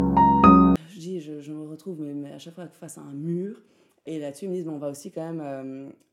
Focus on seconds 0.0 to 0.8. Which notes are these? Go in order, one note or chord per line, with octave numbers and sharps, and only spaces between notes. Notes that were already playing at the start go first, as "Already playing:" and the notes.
Already playing: C#2 C#3 F#3
A#5
C#2 C#3 F#3 D#6